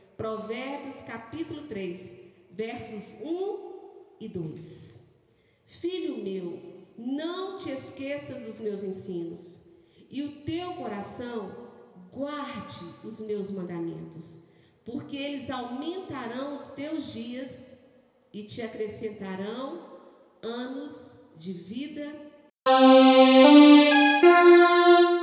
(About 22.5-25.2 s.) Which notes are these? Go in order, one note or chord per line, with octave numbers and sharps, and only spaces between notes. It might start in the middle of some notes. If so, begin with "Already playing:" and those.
C4
D4
G#5
F4